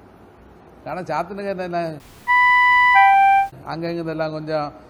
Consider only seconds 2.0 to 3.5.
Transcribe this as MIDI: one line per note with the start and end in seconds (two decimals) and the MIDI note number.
2.29 3.09 83
2.95 3.41 79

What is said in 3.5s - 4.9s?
அங்கங்க எல்லாம் கொஞ்சம்